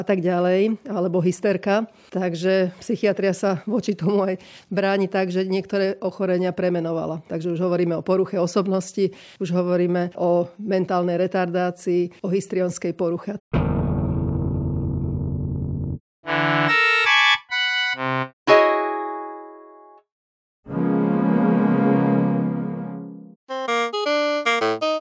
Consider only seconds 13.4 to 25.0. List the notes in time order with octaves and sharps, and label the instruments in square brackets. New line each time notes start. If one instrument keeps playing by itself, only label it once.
[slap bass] F#1 E2 A2 D#3
[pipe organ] D3 E3
A4 A#4 E6 A#6
G#5 A5 B5 C#6 D6 G#6
F#5 B5
C3
[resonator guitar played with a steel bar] E4 F#4 G#4 C#5 D#5
[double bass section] C#3 F3 G#3 A#3 B3 C#4
[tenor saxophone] C4
A#3
G#4
D4
A#3
A2
D#4